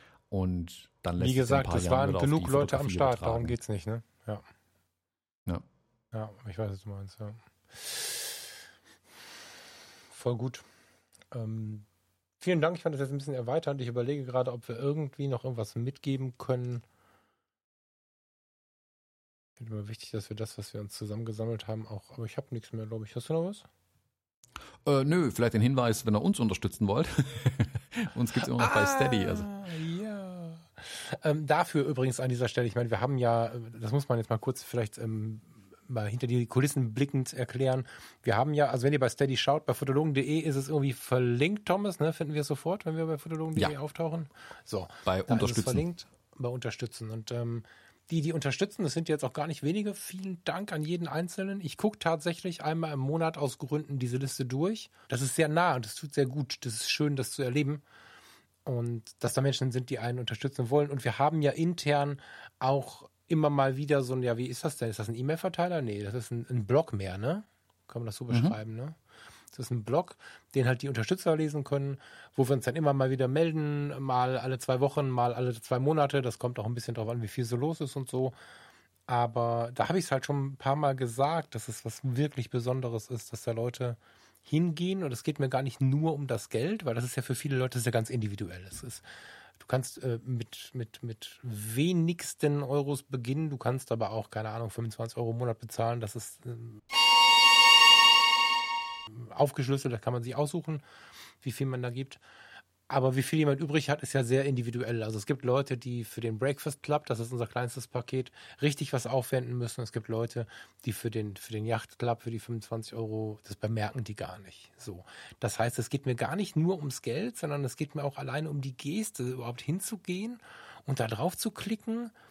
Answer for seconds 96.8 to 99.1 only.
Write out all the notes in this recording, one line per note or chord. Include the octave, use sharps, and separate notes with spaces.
A#5 C#6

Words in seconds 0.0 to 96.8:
Und dann lässt Wie gesagt, es waren genug Leute am Start, übertragen. darum geht's nicht, ne? Ja. Ja. Ja, ich weiß, was du meinst, ja voll gut. Ähm, vielen Dank, ich fand das jetzt ein bisschen erweiternd. Ich überlege gerade, ob wir irgendwie noch irgendwas mitgeben können. Ich finde immer wichtig, dass wir das, was wir uns zusammengesammelt haben, auch. Aber ich habe nichts mehr, glaube ich. Hast du noch was? Äh, nö, vielleicht den Hinweis, wenn ihr uns unterstützen wollt. uns gibt's immer noch bei Steady. Also. Ja. Ähm, dafür übrigens an dieser Stelle, ich meine, wir haben ja, das muss man jetzt mal kurz vielleicht ähm, mal hinter die Kulissen blickend erklären. Wir haben ja, also wenn ihr bei Steady schaut, bei fotologen.de ist es irgendwie verlinkt, Thomas, ne? Finden wir es sofort, wenn wir bei fotologen.de ja. auftauchen? So. Bei unterstützen. verlinkt, bei unterstützen. Und ähm, die, die unterstützen, das sind jetzt auch gar nicht wenige. Vielen Dank an jeden Einzelnen. Ich gucke tatsächlich einmal im Monat aus Gründen diese Liste durch. Das ist sehr nah und das tut sehr gut. Das ist schön, das zu erleben. Und dass da Menschen sind, die einen unterstützen wollen. Und wir haben ja intern auch immer mal wieder so ein, ja, wie ist das denn? Ist das ein E-Mail-Verteiler? Nee, das ist ein, ein Blog mehr, ne? Kann man das so mhm. beschreiben, ne? Das ist ein Blog, den halt die Unterstützer lesen können, wo wir uns dann immer mal wieder melden, mal alle zwei Wochen, mal alle zwei Monate. Das kommt auch ein bisschen drauf an, wie viel so los ist und so. Aber da habe ich es halt schon ein paar Mal gesagt, dass es was wirklich Besonderes ist, dass da Leute hingehen und es geht mir gar nicht nur um das Geld, weil das ist ja für viele Leute sehr ganz individuell. Es ist Du kannst äh, mit, mit, mit wenigsten Euros beginnen. Du kannst aber auch, keine Ahnung, 25 Euro im Monat bezahlen. Das ist äh,